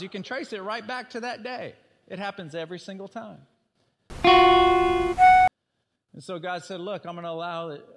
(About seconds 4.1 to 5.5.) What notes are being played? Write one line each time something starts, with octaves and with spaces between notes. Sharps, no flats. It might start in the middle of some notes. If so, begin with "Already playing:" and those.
F4 F#4
F#5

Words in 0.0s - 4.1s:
You can trace it right back to that day. It happens every single time.